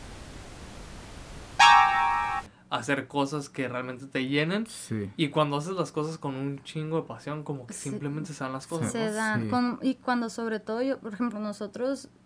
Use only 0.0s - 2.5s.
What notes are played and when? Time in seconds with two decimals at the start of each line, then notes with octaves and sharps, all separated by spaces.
1.59 G5 G#5 A#5 C#6 D6 E6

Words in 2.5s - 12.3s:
a hacer cosas que realmente te llenen. Y cuando haces las cosas con un chingo de pasión como que simplemente se dan las cosas. se dan y cuando sobre todo yo por ejemplo nosotros